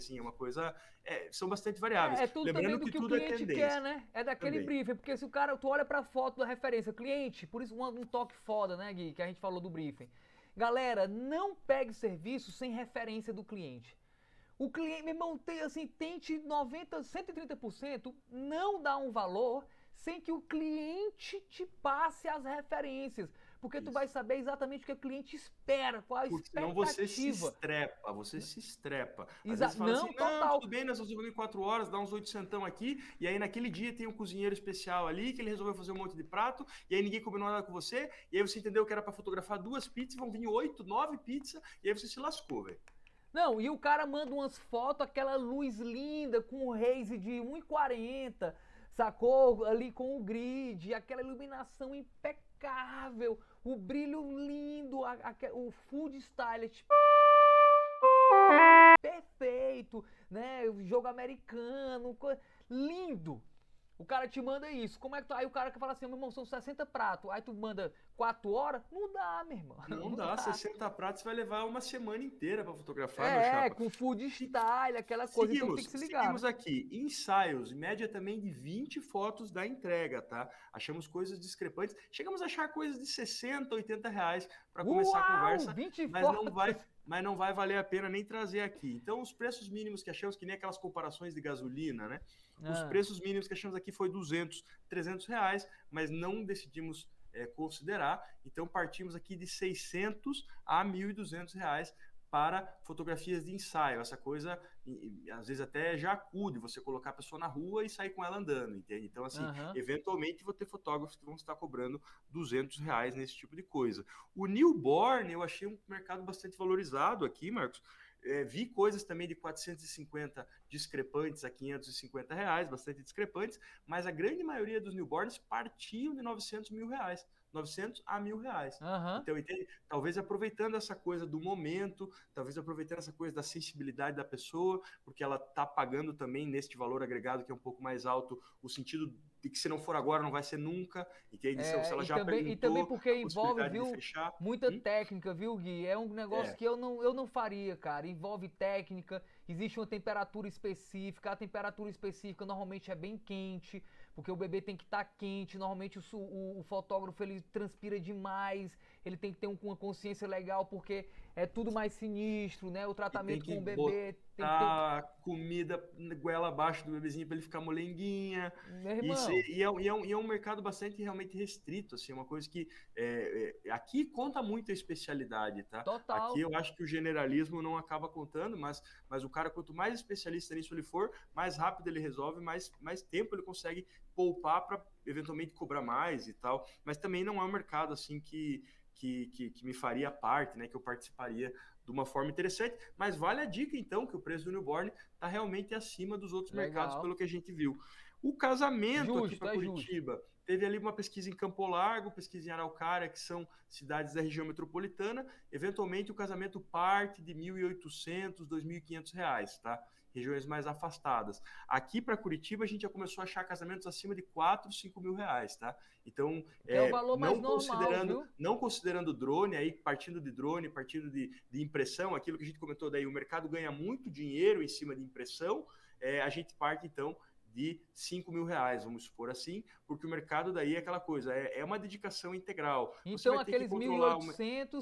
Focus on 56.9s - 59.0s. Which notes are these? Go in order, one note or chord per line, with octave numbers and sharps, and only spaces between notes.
D5
C5
G4
D4
E4